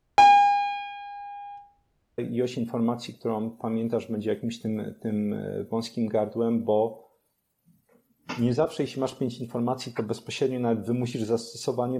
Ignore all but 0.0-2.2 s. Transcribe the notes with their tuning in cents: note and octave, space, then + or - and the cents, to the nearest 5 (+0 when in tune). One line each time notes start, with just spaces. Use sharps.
G#5 -40